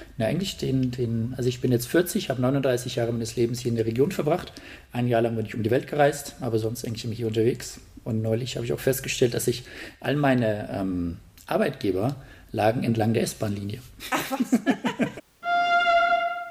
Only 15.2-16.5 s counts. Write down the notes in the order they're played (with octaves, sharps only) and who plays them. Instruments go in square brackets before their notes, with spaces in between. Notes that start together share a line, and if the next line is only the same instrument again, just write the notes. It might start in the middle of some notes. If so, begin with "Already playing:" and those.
[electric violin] F5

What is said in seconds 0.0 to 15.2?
na eigentlich den, den, also ich bin jetzt 40, habe 39 Jahre meines Lebens hier in der Region verbracht. Ein Jahr lang bin ich um die Welt gereist, aber sonst eigentlich immer hier unterwegs. Und neulich habe ich auch festgestellt, dass ich all meine ähm, Arbeitgeber lagen entlang der S-Bahn-Linie. Ach was?